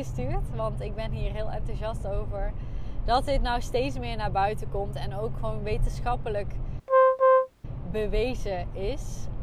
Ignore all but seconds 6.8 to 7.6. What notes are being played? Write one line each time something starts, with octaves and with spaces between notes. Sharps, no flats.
C5
C5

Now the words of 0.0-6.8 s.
stuurt, want ik ben hier heel enthousiast over dat dit nou steeds meer naar buiten komt en ook gewoon wetenschappelijk